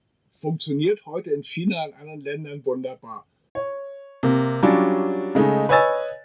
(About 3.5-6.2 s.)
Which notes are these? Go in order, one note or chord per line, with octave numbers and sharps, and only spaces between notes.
C#5
C3 A#3
F#3 G3 C#4 D4 F4
C#3 G#3 A3 D#4
B4 C#5 D#5 G#5 E6 A6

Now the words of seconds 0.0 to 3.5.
funktioniert heute in China und anderen Ländern wunderbar.